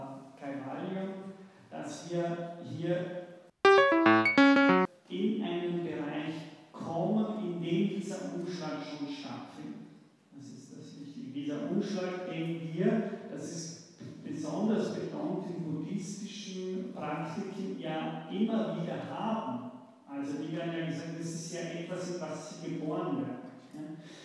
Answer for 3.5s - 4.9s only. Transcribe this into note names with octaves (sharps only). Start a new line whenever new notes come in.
G4
C#5
E4
A2
C#7
C#4
C#4
F#3